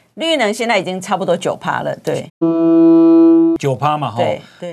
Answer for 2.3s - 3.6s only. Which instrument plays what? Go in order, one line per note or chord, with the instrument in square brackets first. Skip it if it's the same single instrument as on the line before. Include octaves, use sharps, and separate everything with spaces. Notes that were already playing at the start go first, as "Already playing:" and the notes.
[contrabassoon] E3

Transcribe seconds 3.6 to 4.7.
九趴嘛，哈。对。